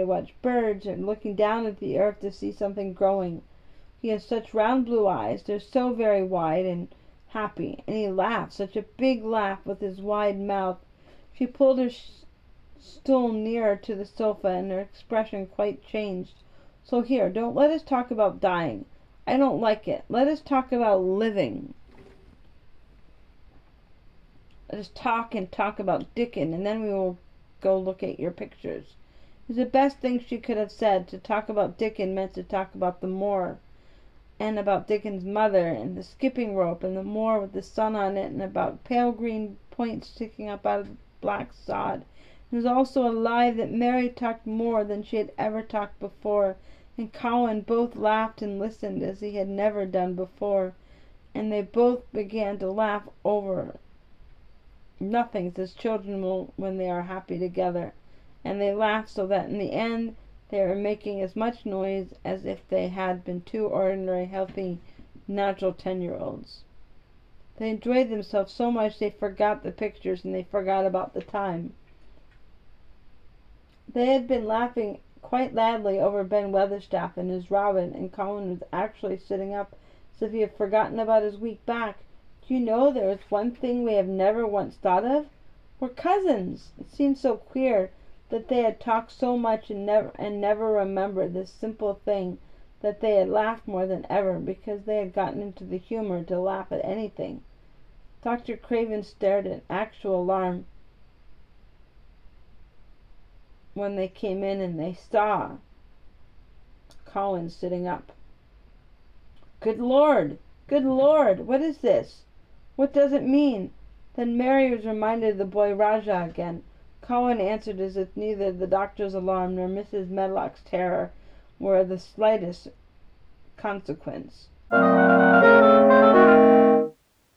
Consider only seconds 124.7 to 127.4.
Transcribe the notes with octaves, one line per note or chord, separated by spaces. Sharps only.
A#2 F#3 A3 C4 F5
D#5
F#5
F5
F#5
F5
C#3 A3 C4 A#4
A4
C5
A4
D#3 A3 C4 F#4
F4